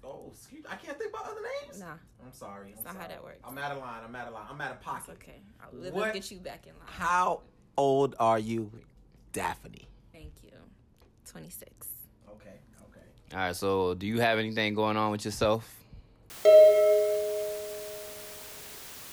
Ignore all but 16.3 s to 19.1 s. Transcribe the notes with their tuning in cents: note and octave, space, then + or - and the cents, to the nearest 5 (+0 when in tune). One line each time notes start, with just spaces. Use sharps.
G#4 +20 D#5 +5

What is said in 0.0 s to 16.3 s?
Oh, excuse. I can't think about other names. Nah, I'm sorry. That's not how that works. I'm out of line. I'm out of line. I'm out of it's pocket. okay. I'll, What? get you back in line. How old are you, Daphne? Thank you. Twenty six. Okay. Okay. All right, so do you have anything going on with yourself